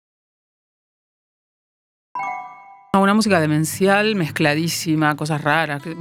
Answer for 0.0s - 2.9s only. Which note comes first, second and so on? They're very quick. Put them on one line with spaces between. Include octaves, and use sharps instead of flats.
B5 G5 D6 F#5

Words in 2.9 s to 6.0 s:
No, una música demencial, mezcladísima, cosas raras.